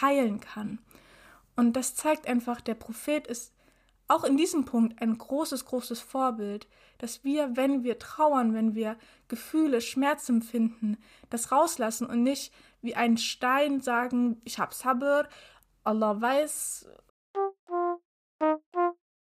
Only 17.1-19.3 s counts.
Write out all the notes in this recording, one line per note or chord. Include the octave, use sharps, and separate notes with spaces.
G4
F4
D#4
F4